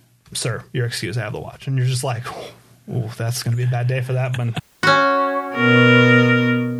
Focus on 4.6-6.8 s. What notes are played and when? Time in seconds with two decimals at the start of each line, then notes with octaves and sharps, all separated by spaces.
4.83 C#4 F#4
5.55 B2 B3 A#4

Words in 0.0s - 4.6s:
sir, your excuse, I have the watch. And you're just like, oh, that's going to be a bad day for that one.